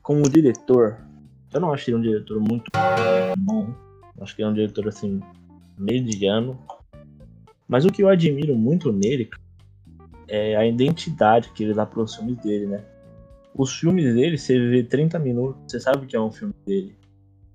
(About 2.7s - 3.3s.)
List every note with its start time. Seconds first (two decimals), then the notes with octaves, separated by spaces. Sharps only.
2.74 D#3 F#3
2.97 F#3 A#3